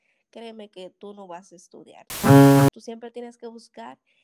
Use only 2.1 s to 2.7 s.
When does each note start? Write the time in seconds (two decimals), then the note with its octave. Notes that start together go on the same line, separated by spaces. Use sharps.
2.24 C#3